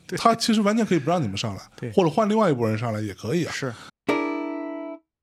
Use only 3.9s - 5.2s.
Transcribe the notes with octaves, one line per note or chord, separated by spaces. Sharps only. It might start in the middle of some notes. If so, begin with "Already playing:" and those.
D4 E4 G#4 A#4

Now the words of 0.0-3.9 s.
他其实完全可以不让你们上来，或者换另外一拨人上来也可以啊，是